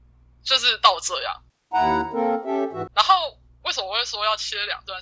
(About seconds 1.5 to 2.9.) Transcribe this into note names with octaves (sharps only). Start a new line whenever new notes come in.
D#2 E4 F#5 A#5
A#3 C4 A4 A#4
C#4 G4 A4 E5
G#2 E3 F#4 E5